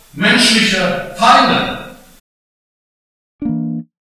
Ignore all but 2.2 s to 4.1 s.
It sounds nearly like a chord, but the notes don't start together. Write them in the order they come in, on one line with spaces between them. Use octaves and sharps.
D4 A#3 E3